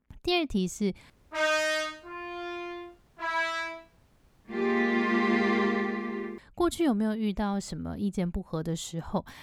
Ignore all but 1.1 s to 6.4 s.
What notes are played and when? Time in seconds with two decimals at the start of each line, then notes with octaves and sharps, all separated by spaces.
1.34 D#4
2.05 F4
3.19 E4
4.48 G#3 A#3 F4 G4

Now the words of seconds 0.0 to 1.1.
第二题是